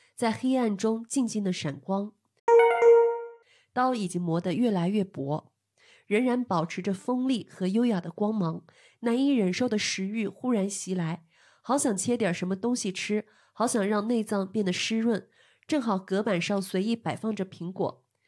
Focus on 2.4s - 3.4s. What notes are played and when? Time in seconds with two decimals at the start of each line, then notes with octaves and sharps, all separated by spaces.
2.48 A#4
2.59 F#5
2.70 F5
2.82 A#4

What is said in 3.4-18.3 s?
刀已经磨得越来越薄。仍然保持着锋利和优雅的光芒，难以忍受的食欲忽然袭来，好想切点什么东西吃，好想让内脏变得湿润。正好隔板上随意摆放着苹果，